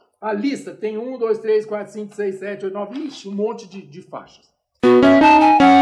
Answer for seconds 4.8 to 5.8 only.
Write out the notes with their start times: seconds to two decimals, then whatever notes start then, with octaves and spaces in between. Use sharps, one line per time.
4.83 B3 F#4
5.03 C#4 E5
5.21 D#4 A5
5.41 G#5
5.60 C#4 F#5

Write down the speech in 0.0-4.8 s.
A lista tem 1, 2, 3, 4, 5, 6, 7, 8, 9, ixi, um monte de, de faixas.